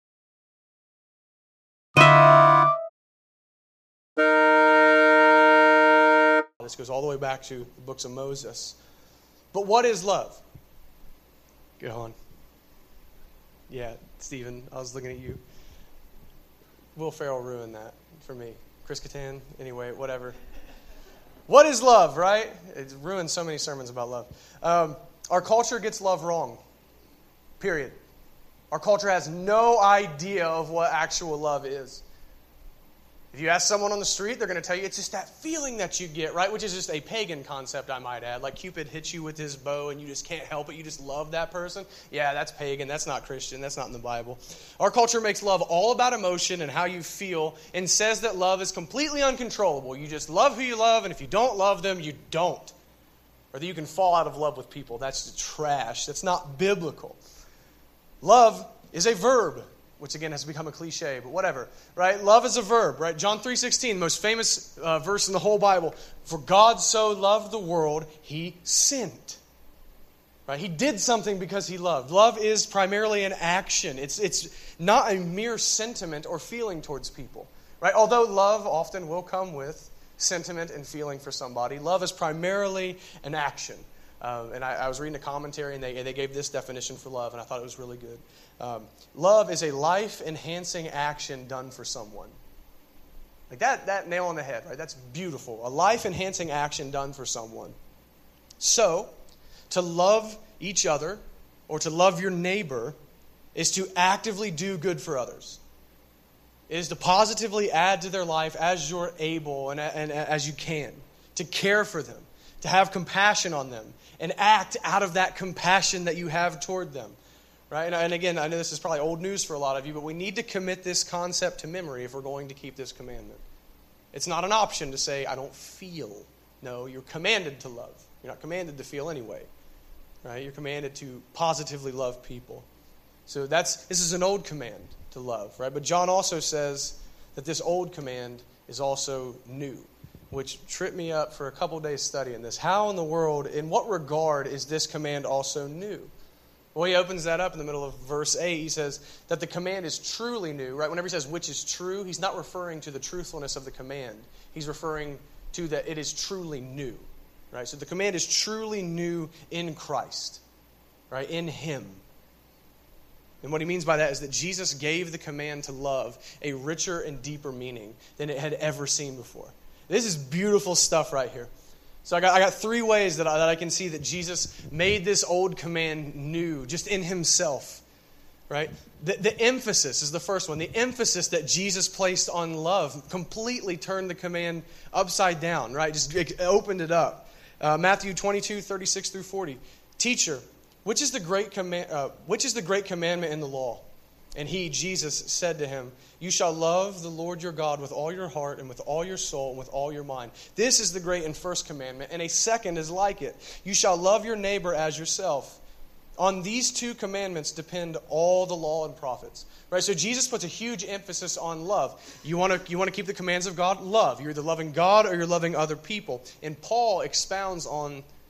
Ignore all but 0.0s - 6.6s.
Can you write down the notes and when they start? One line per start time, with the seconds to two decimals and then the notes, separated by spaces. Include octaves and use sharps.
1.97 D3 E4 F4 D#5 E5 F#5 D6
4.18 D#4 A#4